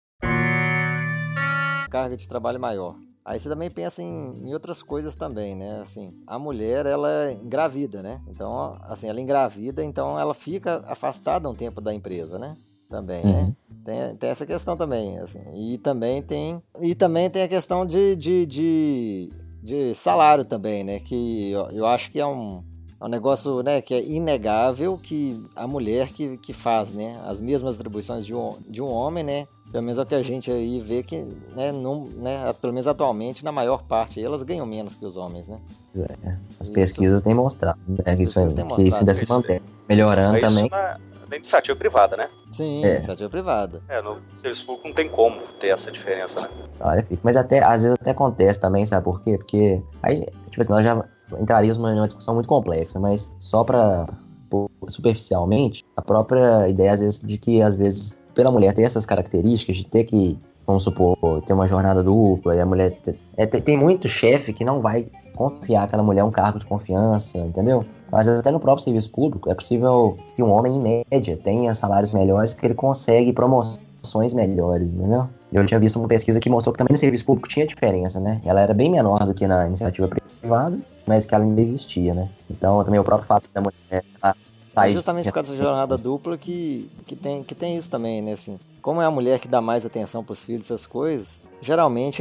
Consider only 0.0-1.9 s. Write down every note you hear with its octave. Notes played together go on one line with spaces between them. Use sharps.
A#2 D#3 F#3 D5 C6
C#4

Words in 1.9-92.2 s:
carga de trabalho maior. Aí você também pensa em, em, outras coisas também, né? Assim, a mulher, ela engravida, né? Então, assim, ela engravida, então ela fica afastada um tempo da empresa, né? Também, né? uhum. né? Tem, tem essa questão também, assim. E também tem, e também tem a questão de, de, de, de salário também, né? Que eu, eu acho que é um, é um negócio né, que é inegável que a mulher que, que faz né, as mesmas atribuições de um, de um homem, né? Pelo menos é o que a gente aí vê que, né, não, né, pelo menos atualmente, na maior parte, elas ganham menos que os homens, né? É, as pesquisas têm mostrado, né, que isso, que isso ainda se mantém. Melhorando também. Na, na, iniciativa privada, né? Sim, é. iniciativa privada. É, no serviço público não tem como ter essa diferença, né? Ah, mas até, às vezes até acontece também, sabe por quê? Porque, aí, tipo assim, nós já entraríamos numa discussão muito complexa, mas só para superficialmente, a própria ideia às vezes de que às vezes pela mulher ter essas características de ter que vamos supor, ter uma jornada dupla e a mulher. É, tem muito chefe que não vai confiar aquela mulher um cargo de confiança, entendeu? Mas até no próprio serviço público é possível que um homem, em média, tenha salários melhores porque ele consegue promoções melhores, entendeu? Eu tinha visto uma pesquisa que mostrou que também no serviço público tinha diferença, né? Ela era bem menor do que na iniciativa privada, mas que ela ainda existia, né? Então também o próprio fato da mulher é justamente por causa dessa jornada dupla que, que, tem, que tem isso também, né? Assim, como é a mulher que dá mais atenção para os filhos, essas coisas, geralmente